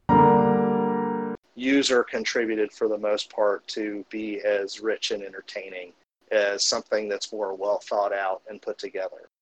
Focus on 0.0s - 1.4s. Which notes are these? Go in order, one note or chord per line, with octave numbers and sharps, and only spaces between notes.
D3 G3 A#3 A#5